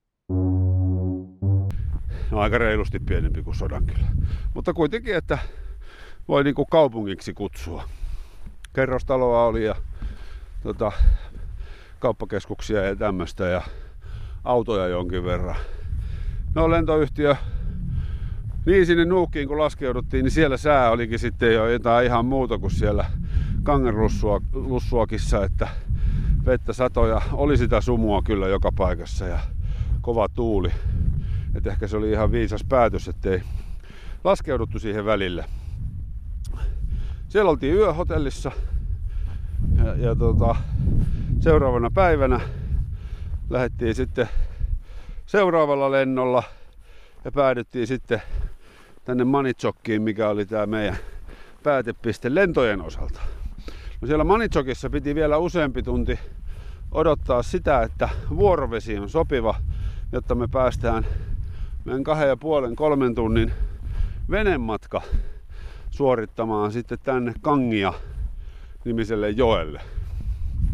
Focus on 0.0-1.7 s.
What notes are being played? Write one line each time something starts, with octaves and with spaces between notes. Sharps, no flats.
F#2
G2